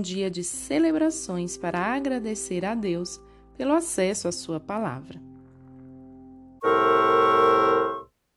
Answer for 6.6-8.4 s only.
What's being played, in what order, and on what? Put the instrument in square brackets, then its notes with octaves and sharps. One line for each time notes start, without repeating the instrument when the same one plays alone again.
[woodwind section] C2 A2 A#4 C5 E5 C#6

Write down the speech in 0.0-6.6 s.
dia de celebrações para agradecer a Deus pelo acesso à Sua palavra.